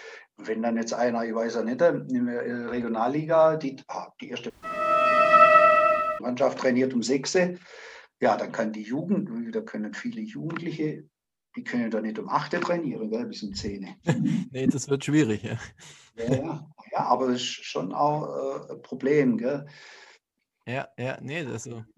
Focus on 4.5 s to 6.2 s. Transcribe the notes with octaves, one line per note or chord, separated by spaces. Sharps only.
D#5 E5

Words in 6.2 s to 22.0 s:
Mannschaft trainiert um sechs, ja, dann kann die Jugend, da können viele Jugendliche die können da nicht um 8 trainieren, gell, bis um 10. nee, das wird schwierig, ja. Ja, ja aber das ist schon auch äh, ein Problem, gell. Ja, ja, nee, also